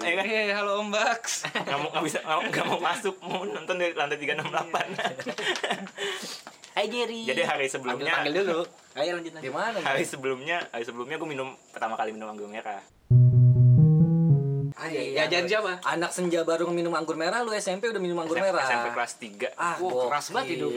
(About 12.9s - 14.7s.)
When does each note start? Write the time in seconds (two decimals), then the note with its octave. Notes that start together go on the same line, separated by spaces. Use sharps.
13.11 B2
13.32 B2
13.55 B2
13.78 D#3
14.00 E3
14.30 C#3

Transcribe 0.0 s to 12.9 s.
Iya kan? Iya, halo Om Bax. Nggak mau nggak bisa nggak, nggak mau masuk, mau nonton di lantai 368. Hai Jerry. Jadi hari panggil, sebelumnya panggil dulu. Ayo lanjut lanjut. Gimana? hari sebelumnya hari sebelumnya gue minum pertama kali minum anggur merah.